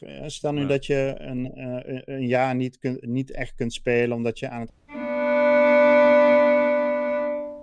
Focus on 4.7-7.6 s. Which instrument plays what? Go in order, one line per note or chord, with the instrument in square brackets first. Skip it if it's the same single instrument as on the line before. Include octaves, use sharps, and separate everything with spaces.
[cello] B3 D4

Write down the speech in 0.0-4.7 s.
Uh, stel nu ja. dat je een, uh, een jaar niet, niet echt kunt spelen omdat je aan het